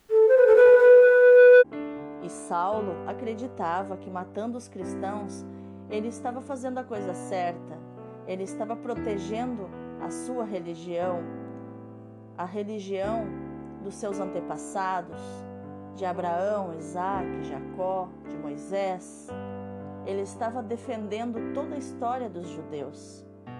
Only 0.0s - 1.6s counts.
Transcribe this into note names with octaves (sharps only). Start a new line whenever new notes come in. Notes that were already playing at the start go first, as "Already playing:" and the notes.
A4
C5
B4
A4
B4
B4